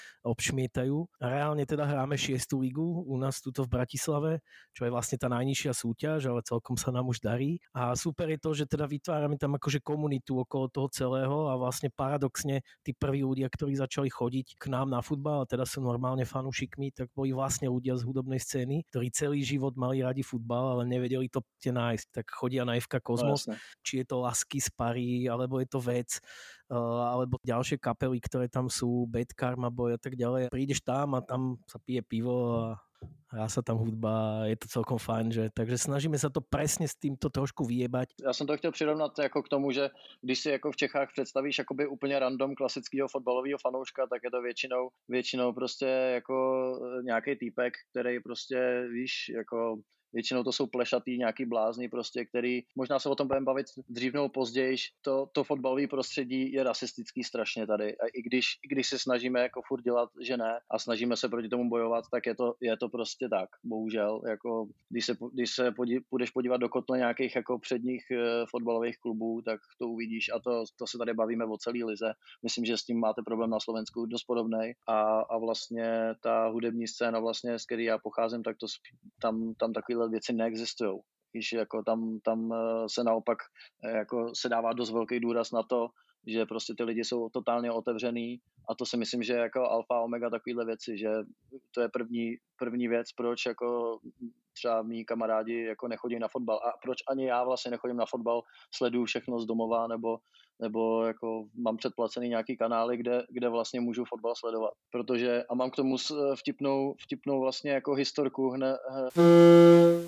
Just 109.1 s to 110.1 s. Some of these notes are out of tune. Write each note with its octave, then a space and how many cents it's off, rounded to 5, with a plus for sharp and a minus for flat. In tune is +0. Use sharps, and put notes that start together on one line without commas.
F3 -40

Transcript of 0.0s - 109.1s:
obšmietajú. A reálne teda hráme 6. ligu u nás tuto v Bratislave, čo je vlastne tá najnižšia súťaž, ale celkom sa nám už darí. A super je to, že teda vytvárame tam akože komunitu okolo toho celého a vlastne paradoxne tí prví ľudia, ktorí začali chodiť k nám na futbal a teda teda sú normálne fanúšikmi, tak boli vlastne ľudia z hudobnej scény, ktorí celý život mali radi futbal, ale nevedeli to kde nájsť. Tak chodia na FK Kozmos, no, či je to Lasky z Parí, alebo je to Vec, alebo ďalšie kapely, ktoré tam sú, Bad Karma Boy a tak ďalej. Prídeš tam a tam sa pije pivo a hrá sa tam hudba, je to celkom fajn, že, takže snažíme sa to presne s týmto trošku vyjebať. Já jsem to chtěl přirovnat jako k tomu, že když si jako v Čechách představíš jakoby úplně random klasického fotbalového fanouška, tak je to většinou, většinou prostě jako nějaký týpek, který prostě víš, jako Většinou to jsou plešatý nějaký blázni, prostě, který, možná se o tom budeme bavit dřív nebo později, to, to fotbalové prostředí je rasistický strašně tady. A i když, i když se snažíme jako furt dělat, že ne, a snažíme se proti tomu bojovat, tak je to, je to prostě tak, bohužel. Jako, když se, když se podí, půjdeš podívat do kotle nějakých jako předních uh, fotbalových klubů, tak to uvidíš a to, to se tady bavíme o celý lize. Myslím, že s tím máte problém na Slovensku dost podobný a, a vlastně ta hudební scéna vlastně, z které já pocházím, tak to tam, tam takový takovéhle věci neexistují. Když jako tam, tam eh, se naopak eh, jako se dává dost velký důraz na to, že prostě ty lidi jsou totálně otevřený a to si myslím, že jako alfa omega takovýhle věci, že to je první, první věc, proč jako třeba mý kamarádi jako nechodí na fotbal a proč ani já vlastně nechodím na fotbal, sleduju všechno z domova nebo nebo jako mám předplacený nějaký kanály, kde, kde vlastně můžu fotbal sledovat. Protože, a mám k tomu vtipnou, vtipnou vlastně jako historku, Hne,